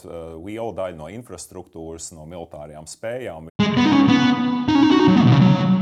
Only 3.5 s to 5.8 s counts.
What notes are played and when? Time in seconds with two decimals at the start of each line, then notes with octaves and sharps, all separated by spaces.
3.60 G#3
3.77 B3
3.85 D#4
3.93 C#4
4.09 B3
4.68 D#4
4.75 C#4
4.83 D#4
4.91 F#4
4.99 D#4
5.08 F#3
5.17 B3
5.24 B2
5.32 C#3
5.41 F#3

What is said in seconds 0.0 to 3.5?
uh, liela daļa no infrastruktūras, no militārajām spējām,